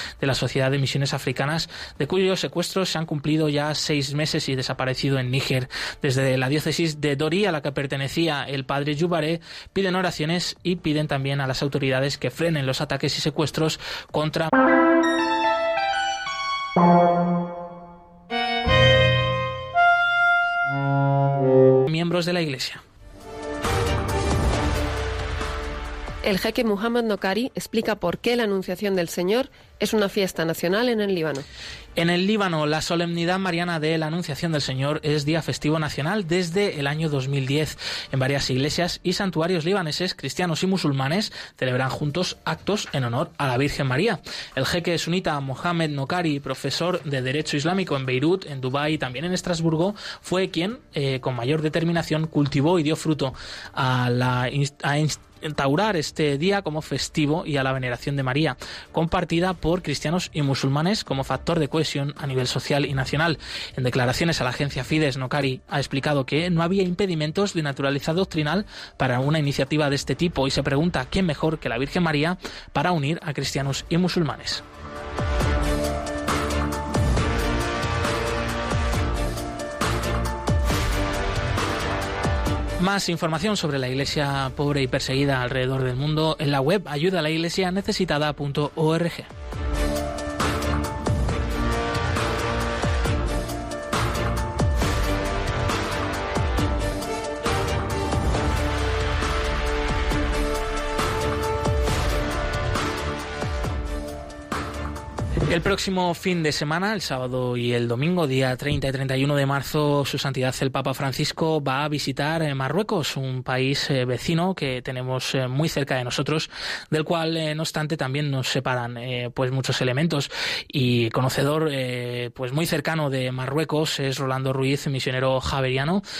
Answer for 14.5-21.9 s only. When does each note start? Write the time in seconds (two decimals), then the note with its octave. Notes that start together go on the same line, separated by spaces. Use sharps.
14.53 C4
14.66 E4
15.03 A#6
15.19 A5
15.44 E5
15.77 G5
15.93 F#6
16.26 C#6
16.76 F3
18.30 A#3 F#5
18.66 B1 F2 C5 D#5
19.74 F5
20.67 C#3
21.35 C3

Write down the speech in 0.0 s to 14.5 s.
de la Sociedad de Misiones Africanas, de cuyos secuestros se han cumplido ya seis meses y desaparecido en Níger. Desde la diócesis de Dori, a la que pertenecía el padre Yubaré, piden oraciones y piden también a las autoridades que frenen los ataques y secuestros contra